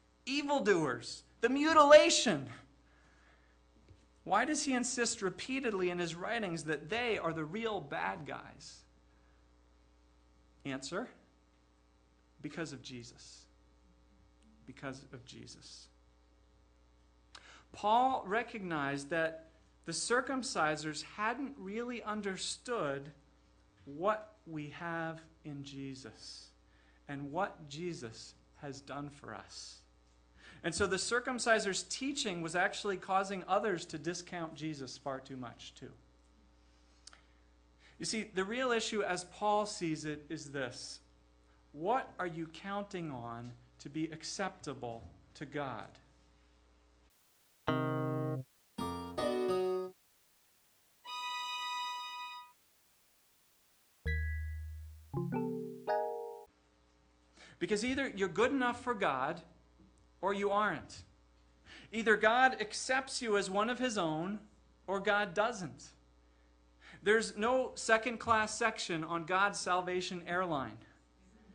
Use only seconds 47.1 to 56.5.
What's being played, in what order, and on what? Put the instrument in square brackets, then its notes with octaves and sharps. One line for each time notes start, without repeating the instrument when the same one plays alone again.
[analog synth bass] C3 [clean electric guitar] D#3
[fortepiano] F2 [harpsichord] A#4 D6
[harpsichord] B3 D4 A4 [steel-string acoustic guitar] F#4 [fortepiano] D5 D#5
[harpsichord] F#3 D#6
[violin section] B5 D#6
[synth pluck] D#2 G#6 B6
C#3 F3
B3 G4 A4
G#4 A#4 D#5 F#5 G#5 A#5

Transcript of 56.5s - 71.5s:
Because either you're good enough for God or you aren't. Either God accepts you as one of his own or God doesn't. There's no second class section on God's salvation airline.